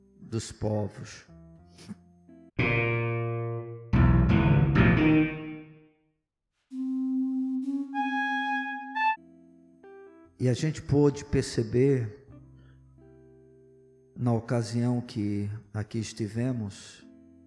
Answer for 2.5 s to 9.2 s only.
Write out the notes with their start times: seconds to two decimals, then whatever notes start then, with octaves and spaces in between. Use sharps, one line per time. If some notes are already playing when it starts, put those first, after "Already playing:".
2.59 A#2
3.93 B1 E2
4.29 G#1 C#2 E3
4.75 A1 B2 F3
4.97 D#3
6.71 C4
7.62 C#4
7.95 C4 G#5
8.96 A5